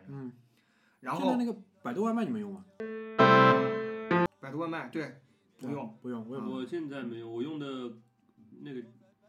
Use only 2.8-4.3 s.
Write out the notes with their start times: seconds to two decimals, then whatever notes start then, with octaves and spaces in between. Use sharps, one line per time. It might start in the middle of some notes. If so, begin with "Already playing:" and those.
Already playing: A3
3.19 C3 G3 A3 C4 E4
4.11 F3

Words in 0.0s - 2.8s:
嗯，然后现在那个百度外卖你们用吗？